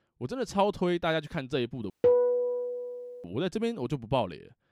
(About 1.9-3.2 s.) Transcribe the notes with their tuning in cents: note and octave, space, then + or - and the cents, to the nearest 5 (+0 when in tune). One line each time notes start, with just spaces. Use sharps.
B4 -10